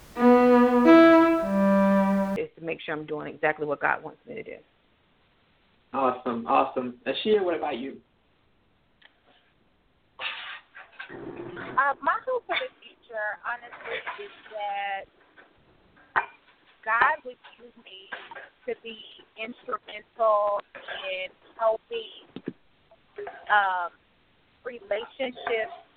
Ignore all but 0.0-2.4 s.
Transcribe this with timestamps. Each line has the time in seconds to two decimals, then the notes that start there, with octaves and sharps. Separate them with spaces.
0.18 B3
0.86 E4
1.43 G3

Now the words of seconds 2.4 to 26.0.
is to make sure I'm doing exactly what God wants me to do. awesome, awesome. Asheia, what about you? Uh, my hope for the future, honestly, is that God would use me to be instrumental in helping um, relationships